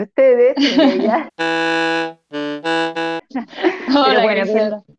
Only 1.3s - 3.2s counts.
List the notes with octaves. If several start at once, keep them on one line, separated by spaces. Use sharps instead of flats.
E3
D3
E3
E3